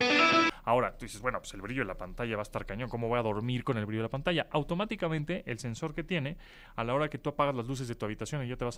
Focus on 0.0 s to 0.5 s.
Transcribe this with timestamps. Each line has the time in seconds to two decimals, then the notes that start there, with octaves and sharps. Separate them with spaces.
0.01 B3
0.10 D4
0.19 E4
0.33 E4